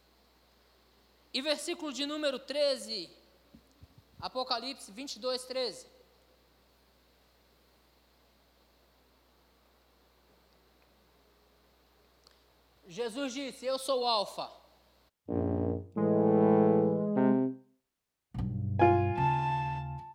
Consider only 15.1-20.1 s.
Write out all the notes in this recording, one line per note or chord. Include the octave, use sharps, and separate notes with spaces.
A#1 F#2
A2 E3 G#3
C3
B1 G2
F4 G#5
D#2 C#3 A5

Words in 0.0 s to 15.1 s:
E versículo de número 13. Apocalipse 22, 13. Jesus disse: Eu sou o Alfa